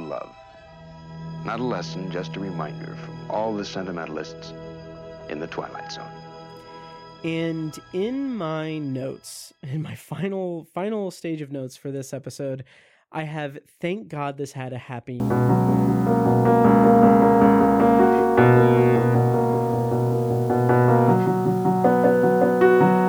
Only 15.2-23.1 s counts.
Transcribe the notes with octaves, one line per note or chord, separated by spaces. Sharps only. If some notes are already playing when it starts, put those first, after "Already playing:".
Already playing: C#2 B2
B2
F#3
C#2
F#3
A#3
B2
A#3
C#2
A#3
C#2
A#3
C#2
C#2
A#3
F#4
A#3
B2
A#3
F#4
B2
B2
A#3
A#3
B2
B2
A#3
B2
B2
B2
A#3
F#3
F#3
F#3
F#3
B3
B3
F#3
B3
F#4
F#3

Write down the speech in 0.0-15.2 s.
love. Not a lesson, just a reminder from all the sentimentalists in the Twilight Zone. And in my notes, in my final final stage of notes for this episode, I have thank God this had a happy